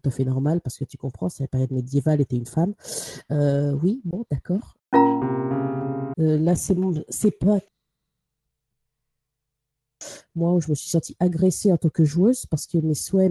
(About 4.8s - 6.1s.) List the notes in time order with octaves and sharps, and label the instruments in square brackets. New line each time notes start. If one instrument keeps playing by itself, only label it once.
[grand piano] A#2 [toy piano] C#4 F4 A#4 F5 A#5
[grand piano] C3
C#3
C#3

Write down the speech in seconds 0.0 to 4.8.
à fait normal parce que tu comprends, c'est la période médiévale, était une femme. oui, bon, d'accord.